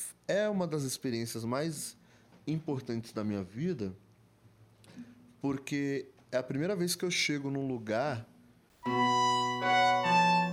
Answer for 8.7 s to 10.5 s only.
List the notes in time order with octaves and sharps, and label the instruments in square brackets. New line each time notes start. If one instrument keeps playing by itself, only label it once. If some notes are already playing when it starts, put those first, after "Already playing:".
[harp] B2 [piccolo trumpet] B5
[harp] B4 C#5 [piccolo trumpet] F#5
[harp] F3 [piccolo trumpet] A5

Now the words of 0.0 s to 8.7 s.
é uma das experiências mais importantes da minha vida, porque é a primeira vez que eu chego num lugar